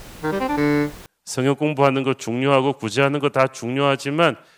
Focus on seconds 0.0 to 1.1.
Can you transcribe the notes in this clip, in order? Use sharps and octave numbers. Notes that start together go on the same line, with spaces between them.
D#3
G3
C4
D4
D3